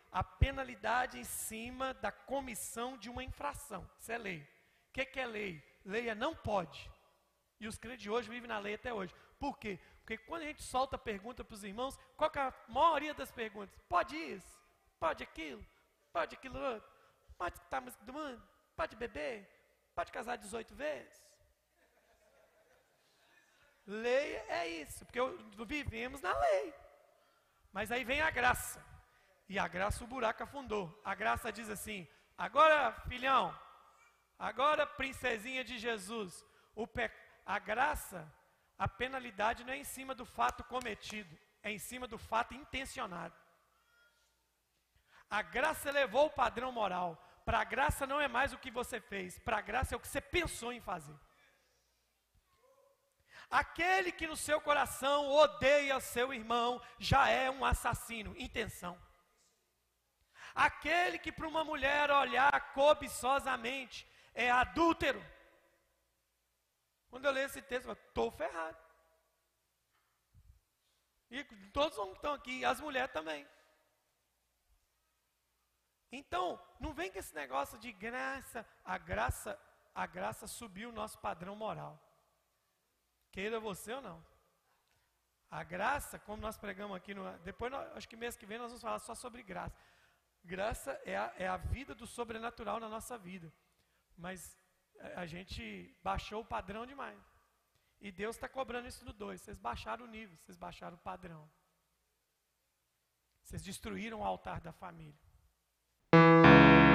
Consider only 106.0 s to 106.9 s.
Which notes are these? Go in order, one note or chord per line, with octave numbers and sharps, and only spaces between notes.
E3
C#2